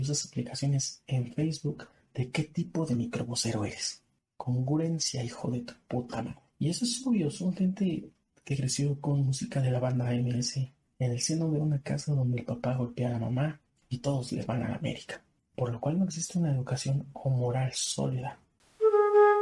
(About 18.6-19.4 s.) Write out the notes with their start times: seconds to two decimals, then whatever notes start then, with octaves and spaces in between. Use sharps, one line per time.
18.81 A4
18.91 G#4
19.13 G#4